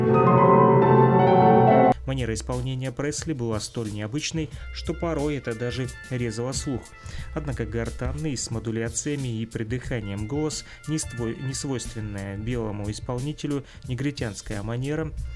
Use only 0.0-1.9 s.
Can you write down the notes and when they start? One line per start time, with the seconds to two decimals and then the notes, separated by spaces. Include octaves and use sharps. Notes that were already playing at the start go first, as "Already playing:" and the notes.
Already playing: B2 A3
0.09 C3 D#6
0.23 F#3 C6
0.38 C3 B5
0.53 A3
0.68 C3
0.82 A3 A5
0.97 B2
1.12 F#3
1.19 F#5
1.27 B2 G5
1.42 A3
1.56 B2
1.67 E5
1.71 C4 F#5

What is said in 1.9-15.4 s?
Манера исполнения Пресли была столь необычной, что порой это даже резало слух. Однако гортанный с модуляциями и придыханием голос, не, ствой, не свойственная белому исполнителю негритянская манера,